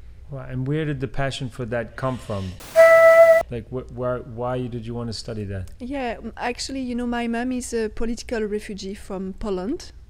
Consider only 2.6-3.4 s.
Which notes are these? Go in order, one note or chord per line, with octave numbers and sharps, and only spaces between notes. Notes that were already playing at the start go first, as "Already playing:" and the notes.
E5